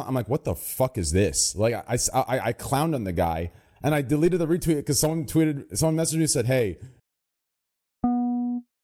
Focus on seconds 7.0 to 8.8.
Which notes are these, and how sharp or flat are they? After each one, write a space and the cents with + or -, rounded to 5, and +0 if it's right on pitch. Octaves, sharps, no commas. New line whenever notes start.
B3 -25